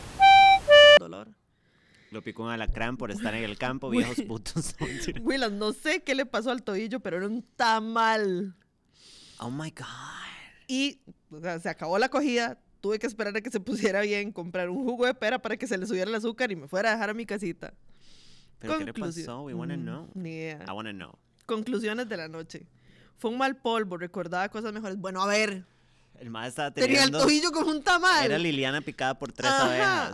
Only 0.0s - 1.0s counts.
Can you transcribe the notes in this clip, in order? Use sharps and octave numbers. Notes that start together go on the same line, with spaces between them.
G5
D5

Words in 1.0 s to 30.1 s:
dolor. Lo picó un alacrán por estar en el campo, viejos putos. Willan, no sé qué le pasó al tobillo, pero era un tamal. oh my God. Y o sea, se acabó la acogida. Tuve que esperar a que se pusiera bien, comprar un jugo de pera para que se le subiera el azúcar y me fuera a dejar a mi casita. ¿Pero qué le Conclusión. pasó? We wanna Mm, know. Ni idea. I wanna know. Conclusiones de la noche. Fue un mal polvo, recordaba cosas mejores. Bueno, a ver, El mae estaba tenía el teniendo... tobillo como un tamal. Era Liliana picada por tres Ajá, abejas.